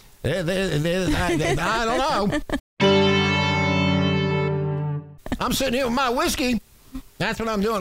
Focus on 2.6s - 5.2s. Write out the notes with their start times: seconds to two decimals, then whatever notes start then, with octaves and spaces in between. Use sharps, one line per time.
2.81 F#2 D3 G3 C#4 A4 F#7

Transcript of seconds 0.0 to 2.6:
They- they- they- I, they- I don't know.